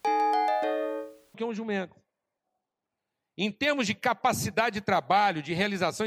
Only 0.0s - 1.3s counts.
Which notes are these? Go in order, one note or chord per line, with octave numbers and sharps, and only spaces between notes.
D#4 A4 G#5
G#5
F#5
D#5
D#4 A4 C#5